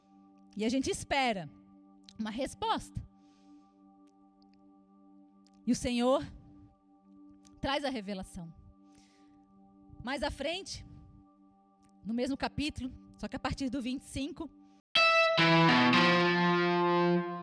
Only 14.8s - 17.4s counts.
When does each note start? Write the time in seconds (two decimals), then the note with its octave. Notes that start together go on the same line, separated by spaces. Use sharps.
14.97 E5
15.39 E3
15.69 B2
15.94 F3